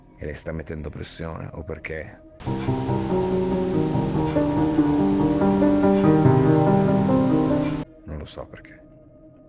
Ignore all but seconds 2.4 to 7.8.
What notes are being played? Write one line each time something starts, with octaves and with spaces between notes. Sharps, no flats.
C2
C3
C2
F#3
F#3
F#3
D#3
C2
D#2
D4
D#2
D3
G3
D#2
G3
D4
G3
D#3
C3
D#3
G3
G3
C4
D#3
D4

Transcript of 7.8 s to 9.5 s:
non lo so perché.